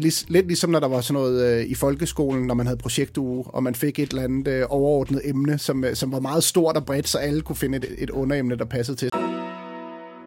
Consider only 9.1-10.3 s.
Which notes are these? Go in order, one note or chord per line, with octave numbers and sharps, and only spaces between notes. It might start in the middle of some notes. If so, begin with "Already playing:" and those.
F#3 B3 E4 A#5 E6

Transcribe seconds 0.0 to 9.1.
lig, lidt ligesom, når der var sådan noget øh, i folkeskolen, når man havde projektuge, og man fik et eller andet øh, overordnet emne, som, øh, som var meget stort og bredt, så alle kunne finde et, et underemne, der passede til.